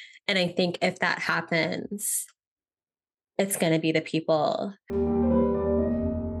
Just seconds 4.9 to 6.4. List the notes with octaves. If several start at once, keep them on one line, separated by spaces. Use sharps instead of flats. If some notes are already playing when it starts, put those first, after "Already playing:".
Already playing: D#2 G3
D#2 G4
C5
G3 B4
D#2 D5
F1 D#5
F2